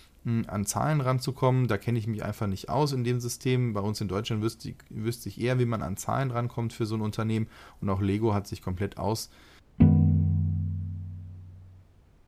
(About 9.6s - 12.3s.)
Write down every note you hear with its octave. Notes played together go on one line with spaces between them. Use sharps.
F#2 D#3 G#3 B3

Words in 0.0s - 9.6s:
an Zahlen ranzukommen. Da kenne ich mich einfach nicht aus in dem System. Bei uns in Deutschland wüsste ich, wüsste ich eher, wie man an Zahlen rankommt für so ein Unternehmen. Und auch Lego hat sich komplett aus